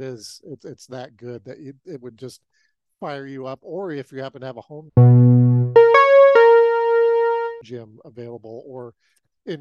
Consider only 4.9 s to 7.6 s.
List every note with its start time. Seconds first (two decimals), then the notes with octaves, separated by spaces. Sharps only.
4.97 B2
5.76 A#4
5.94 C#5
6.35 A#4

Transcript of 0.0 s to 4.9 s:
is, it's, it's that good that you, it would just fire you up. Or if you happen to have a home